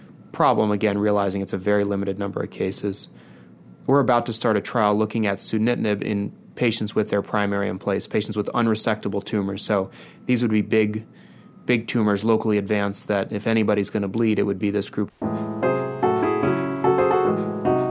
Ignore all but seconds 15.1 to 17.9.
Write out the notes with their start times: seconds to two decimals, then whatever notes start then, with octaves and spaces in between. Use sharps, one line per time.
15.22 A2 E3 G#3
15.62 C3 F#3 G#4 C5
16.02 A2 F#3 F#4 A4
16.23 E4 G#4
16.43 C#3 F#3 C#4 E4
16.84 C#3 F#3 F#4 A4
16.98 G#4 C5
17.11 F#4 A4
17.25 A2 E3 G#3
17.65 C3 F#3 D#4 F#4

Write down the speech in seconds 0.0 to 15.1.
problem, again, realizing it's a very limited number of cases. We're about to start a trial looking at sunitinib in patients with their primary in place, patients with unresectable tumors. So these would be big big tumors locally advanced that if anybody's going to bleed, it would be this group